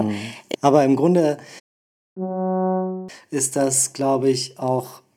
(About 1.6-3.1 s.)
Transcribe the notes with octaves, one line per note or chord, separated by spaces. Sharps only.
F#3